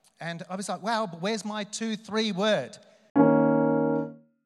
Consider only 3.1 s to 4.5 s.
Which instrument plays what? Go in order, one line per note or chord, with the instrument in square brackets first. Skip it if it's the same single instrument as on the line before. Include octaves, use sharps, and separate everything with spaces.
[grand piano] D#3 A#3 C#4